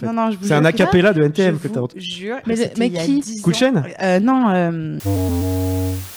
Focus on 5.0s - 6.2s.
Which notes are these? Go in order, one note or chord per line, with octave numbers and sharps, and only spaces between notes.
G2
F#2
F2
F#2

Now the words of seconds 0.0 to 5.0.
Non, non, je vous C'est un acapella de NTM Je que t'as entendu. jure. Mais- qui 10 Coup de ans. chaîne Euh, Non, euh,